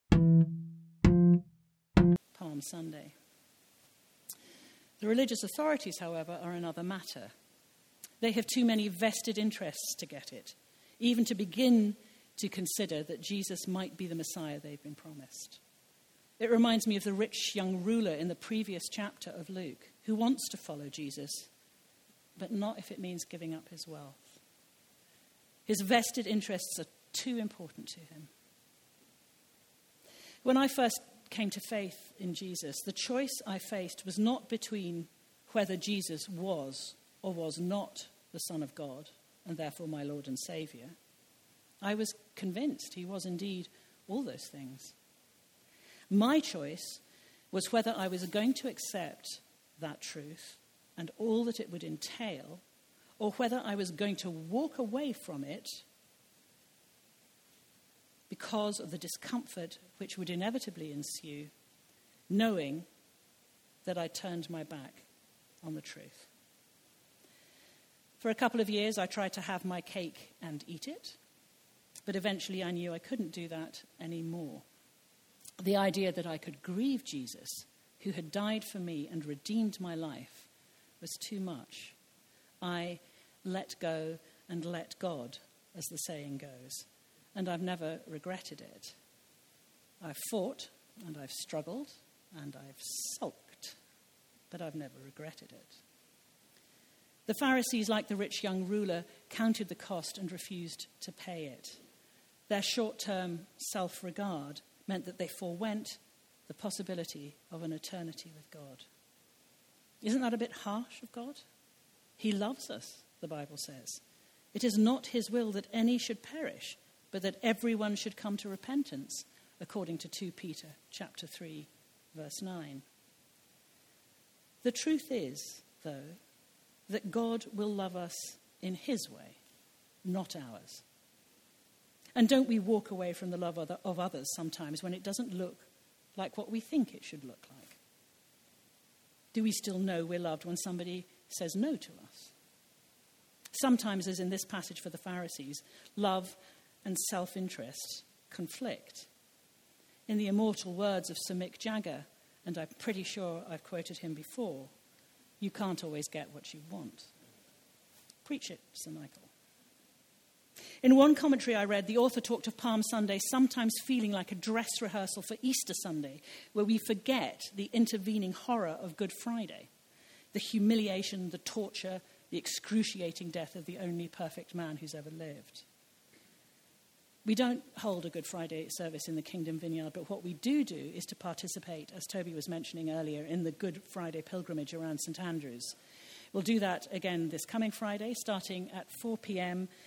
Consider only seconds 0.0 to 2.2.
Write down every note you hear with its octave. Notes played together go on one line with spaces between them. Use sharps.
E3
F3
F3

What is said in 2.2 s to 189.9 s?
Palm Sunday. The religious authorities, however, are another matter. They have too many vested interests to get it, even to begin to consider that Jesus might be the Messiah they've been promised. It reminds me of the rich young ruler in the previous chapter of Luke who wants to follow Jesus, but not if it means giving up his wealth. His vested interests are too important to him. When I first came to faith in Jesus, the choice I faced was not between whether Jesus was or was not the Son of God, and therefore my Lord and Saviour. I was convinced he was indeed all those things. My choice was whether I was going to accept that truth and all that it would entail, or whether I was going to walk away from it because of the discomfort which would inevitably ensue, knowing that I turned my back on the truth. For a couple of years, I tried to have my cake and eat it, but eventually I knew I couldn't do that anymore. The idea that I could grieve Jesus, who had died for me and redeemed my life, was too much. I let go and let God, as the saying goes and I've never regretted it. I've fought and I've struggled and I've sulked, but I've never regretted it. The Pharisees, like the rich young ruler, counted the cost and refused to pay it. Their short term self regard meant that they forewent the possibility of an eternity with God. Isn't that a bit harsh of God? He loves us, the Bible says. It is not his will that any should perish, but that everyone should come to repentance, according to 2 Peter chapter 3, verse 9. The truth is, though, that God will love us in His way, not ours. And don't we walk away from the love of others sometimes when it doesn't look like what we think it should look like? Do we still know we're loved when somebody says no to us? Sometimes, as in this passage for the Pharisees, love and self interest conflict. In the immortal words of Sir Mick Jagger, and I'm pretty sure I've quoted him before, you can't always get what you want. Preach it, Sir Michael. In one commentary I read, the author talked of Palm Sunday sometimes feeling like a dress rehearsal for Easter Sunday, where we forget the intervening horror of Good Friday the humiliation, the torture, the excruciating death of the only perfect man who's ever lived. We don't hold a Good Friday service in the Kingdom Vineyard, but what we do do is to participate, as Toby was mentioning earlier, in the Good Friday pilgrimage around St Andrews. We'll do that again this coming Friday, starting at 4 pm